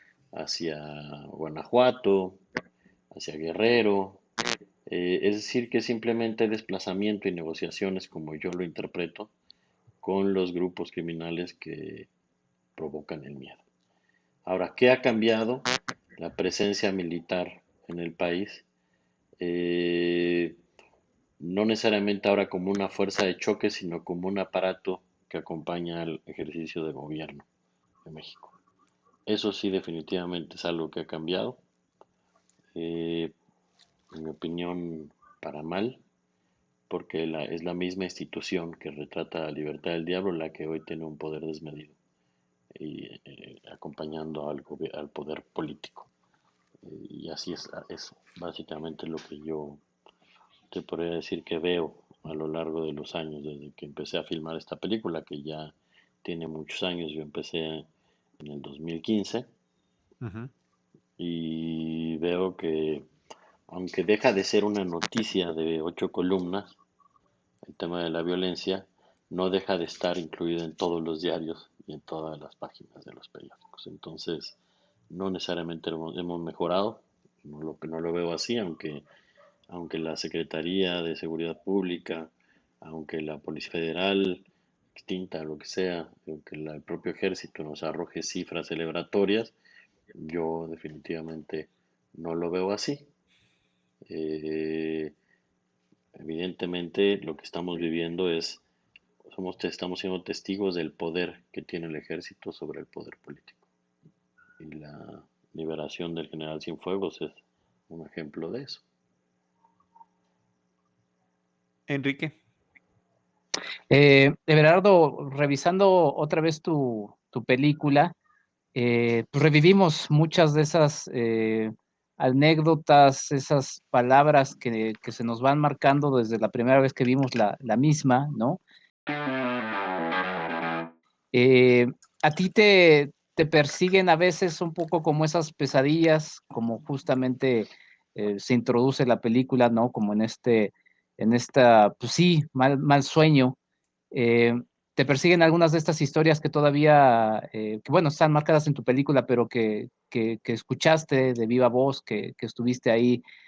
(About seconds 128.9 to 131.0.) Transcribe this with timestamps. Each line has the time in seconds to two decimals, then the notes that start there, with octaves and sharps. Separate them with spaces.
129.09 D3
129.26 C3
129.43 B2
129.60 A2
129.73 G2
129.85 F#2
129.98 E2
130.12 F#2
130.23 F#2
130.37 E2
130.50 E2
130.62 E2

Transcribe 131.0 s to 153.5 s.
Eh, a ti te, te, persiguen a veces un poco como esas pesadillas, como justamente se introduce la película, ¿no? Como en este, en esta, pues sí, mal, mal sueño te persiguen algunas de estas historias que todavía, eh, que bueno, están marcadas en tu película, pero que, escuchaste de viva voz, que, que estuviste ahí